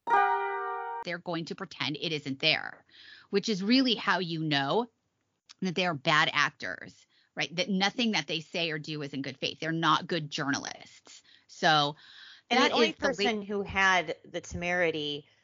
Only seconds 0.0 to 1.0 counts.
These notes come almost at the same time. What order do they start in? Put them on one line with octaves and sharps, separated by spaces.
A#5 A#4 G4 F#5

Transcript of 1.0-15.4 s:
They're going to pretend it isn't there, which is really how you know that they are bad actors, right? That nothing that they say or do is in good faith. They're not good journalists. So and the only person the, who had the temerity